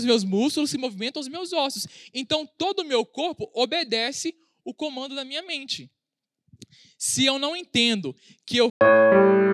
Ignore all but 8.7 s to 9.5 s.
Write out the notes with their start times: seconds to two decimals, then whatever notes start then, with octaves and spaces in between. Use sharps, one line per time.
8.81 A2 C#5
9.12 G3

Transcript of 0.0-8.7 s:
os meus músculos e movimentam os meus ossos. Então, todo o meu corpo obedece o comando da minha mente. Se eu não entendo que eu